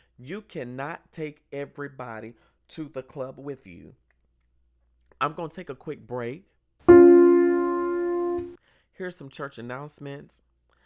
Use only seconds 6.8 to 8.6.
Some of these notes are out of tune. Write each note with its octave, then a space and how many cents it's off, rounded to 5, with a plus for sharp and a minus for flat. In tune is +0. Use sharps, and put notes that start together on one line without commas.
C#4 +0 F4 +0